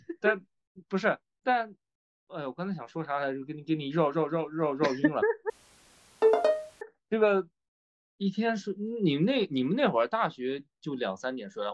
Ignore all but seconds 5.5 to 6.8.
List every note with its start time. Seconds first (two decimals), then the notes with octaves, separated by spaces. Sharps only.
6.22 A4
6.33 F5
6.44 D#5